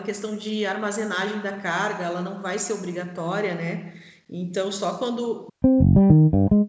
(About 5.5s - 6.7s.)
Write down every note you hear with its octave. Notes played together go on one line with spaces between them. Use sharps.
C4
F#1
G3
D#3
G2
G#3